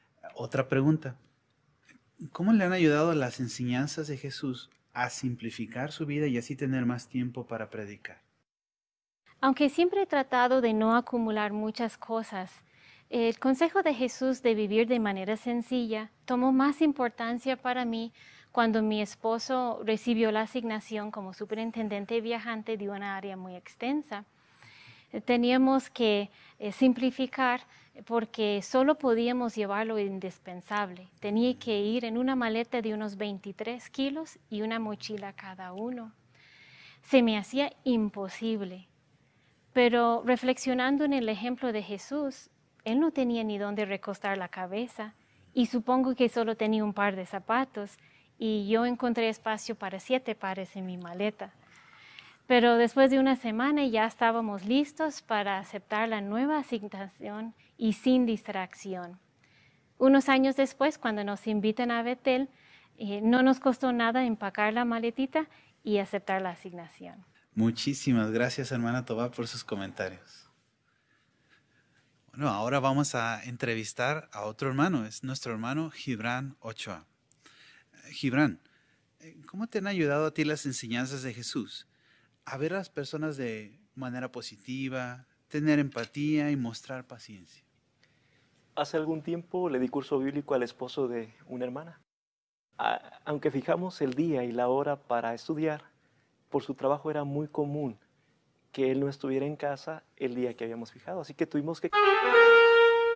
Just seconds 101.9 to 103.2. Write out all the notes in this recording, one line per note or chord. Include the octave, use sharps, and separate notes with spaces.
G#4
G4
A4
B3
A#4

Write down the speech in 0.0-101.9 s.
Otra pregunta. ¿Cómo le han ayudado las enseñanzas de Jesús a simplificar su vida y así tener más tiempo para predicar? Aunque siempre he tratado de no acumular muchas cosas, el consejo de Jesús de vivir de manera sencilla tomó más importancia para mí cuando mi esposo recibió la asignación como superintendente viajante de una área muy extensa teníamos que eh, simplificar porque solo podíamos llevar lo indispensable. Tenía que ir en una maleta de unos 23 kilos y una mochila cada uno. Se me hacía imposible. Pero reflexionando en el ejemplo de Jesús, él no tenía ni dónde recostar la cabeza y supongo que solo tenía un par de zapatos y yo encontré espacio para siete pares en mi maleta. Pero después de una semana ya estábamos listos para aceptar la nueva asignación y sin distracción. Unos años después, cuando nos invitan a Betel, eh, no nos costó nada empacar la maletita y aceptar la asignación. Muchísimas gracias, hermana Toba, por sus comentarios. Bueno, ahora vamos a entrevistar a otro hermano, es nuestro hermano Gibran Ochoa. Gibran, ¿cómo te han ayudado a ti las enseñanzas de Jesús? a ver a las personas de manera positiva, tener empatía y mostrar paciencia. Hace algún tiempo le di curso bíblico al esposo de una hermana. aunque fijamos el día y la hora para estudiar, por su trabajo era muy común que él no estuviera en casa el día que habíamos fijado, así que tuvimos que